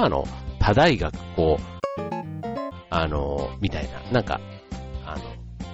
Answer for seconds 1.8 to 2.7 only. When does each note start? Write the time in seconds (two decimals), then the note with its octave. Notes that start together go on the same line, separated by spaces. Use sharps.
1.84 C#5
1.97 F#2 E3 A3 G#4 D5
2.11 E3 A3 F4 C#5 G#5 A5
2.23 G2 D#3
2.43 C2 A3 A#4 F5
2.56 C#4 C#5 D5 E5 C6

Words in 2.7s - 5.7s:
あの、みたいな、なんか、あの、